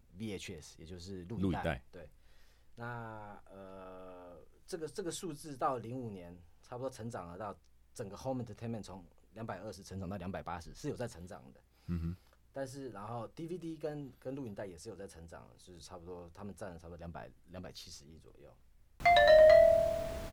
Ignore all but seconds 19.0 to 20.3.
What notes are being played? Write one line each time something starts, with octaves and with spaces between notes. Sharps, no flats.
F5
D5
D#5
D#5
E5